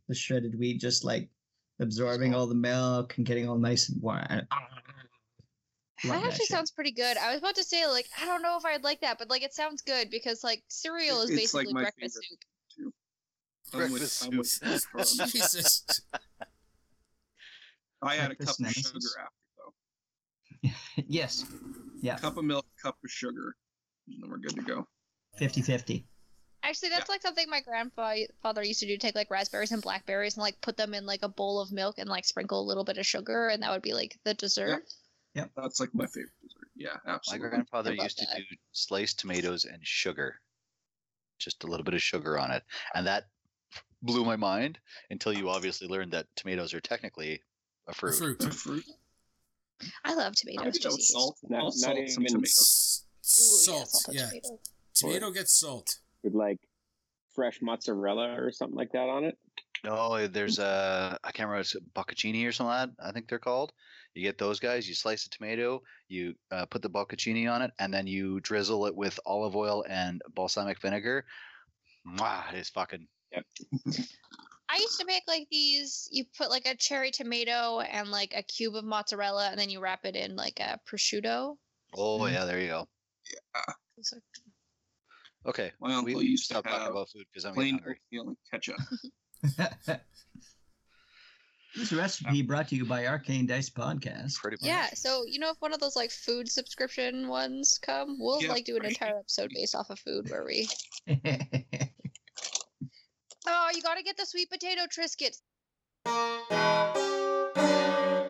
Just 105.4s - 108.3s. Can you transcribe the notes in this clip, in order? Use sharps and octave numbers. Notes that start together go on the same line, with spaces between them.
A#3
B2 E3 G#3
C#4 G4
F#2 C#4 D4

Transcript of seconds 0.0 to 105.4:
the shredded wheat just like absorbing all the milk and getting all nice and warm. Love That that actually shit. sounds pretty good. I was about to say like I don't know if I'd like that, but like it sounds good because like cereal is It's, basically my breakfast favorite. soup. I'm with, Breakfast I'm with Jesus. I had a cup Breakfast of sugar after though. yes. Yeah. Cup of milk, cup of sugar, and then we're good to go. 50 50. Actually, that's like something my grandfather used to do. Take like raspberries and blackberries and like put them in like a bowl of milk and like sprinkle a little bit of sugar, and that would be like the dessert. Yeah, that's like my favorite dessert. Yeah, absolutely. My grandfather I love used to do sliced tomatoes and sugar, just a little bit of sugar on it, and that blew my mind until you obviously learned that tomatoes are technically a fruit. Fruit. fruit. I love I tomatoes. do that salt. Not- I'll not salt some even- tomatoes. S- Ooh, yeah, Salt. Yeah. tomato. Tomato gets salt. with like fresh mozzarella or something like that on it. No, there's a I can't remember it's bocconcini or something like that. I think they're called. You get those guys. You slice a tomato, you uh, put the bocconcini on it, and then you drizzle it with olive oil and balsamic vinegar. Mwah, it is fucking. I used to make like these. You put like a cherry tomato and like a cube of mozzarella, and then you wrap it in like a prosciutto. Oh mm-hmm. yeah, there you go. It's like- Okay, My uncle we used to stop talking about food because I'm getting Plain hungry. oatmeal and ketchup. this recipe brought to you by Arcane Dice Podcast. Pretty much. Yeah, so you know if one of those like food subscription ones come, we'll Yeah, like do an entire episode based off of food where we Oh, you gotta get the sweet potato Triscuits.